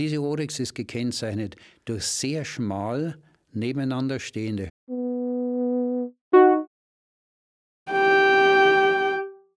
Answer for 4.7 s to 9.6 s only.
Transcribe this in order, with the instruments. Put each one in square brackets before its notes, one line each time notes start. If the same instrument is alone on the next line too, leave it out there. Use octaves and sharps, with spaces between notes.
[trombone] B3
[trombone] D#4 [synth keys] F#4
[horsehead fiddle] G4 G5